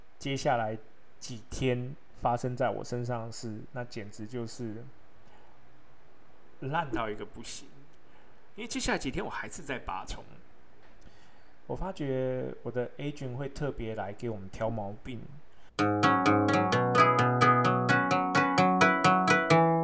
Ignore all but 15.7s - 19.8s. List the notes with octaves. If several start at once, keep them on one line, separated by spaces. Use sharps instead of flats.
G#2
F#3 C#4
G#2
C#4
F#3
B2
B3 E4 G#4
B2
B3 E4 G#4
F#3
C#4 F#4 B4
F#3
C#4 F#4 B4
F#3
E4 B4
F#3
E4 B4
E3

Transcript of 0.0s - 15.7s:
接下来几天发生在我身上的事，那简直就是烂到一个不行。因为接下来几天我还是在拔葱。我发觉我的 agent 会特别来给我们挑毛病，